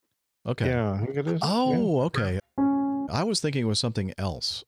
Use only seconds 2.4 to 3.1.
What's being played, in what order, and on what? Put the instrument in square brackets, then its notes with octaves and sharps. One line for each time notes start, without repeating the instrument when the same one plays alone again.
[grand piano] C#4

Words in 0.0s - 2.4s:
Okay. Yeah, I think it is. Oh, okay.